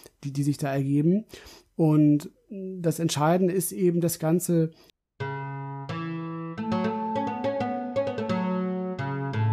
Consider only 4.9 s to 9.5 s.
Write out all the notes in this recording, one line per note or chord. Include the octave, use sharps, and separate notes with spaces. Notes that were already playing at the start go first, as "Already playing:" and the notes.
C#3
E3
A3
F#3
A3
C#4
B3
C#4
B3
C#4
B3
A3
F#3
C#3
A2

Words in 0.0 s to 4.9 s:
die, die sich da ergeben. Und das Entscheidende ist eben, das Ganze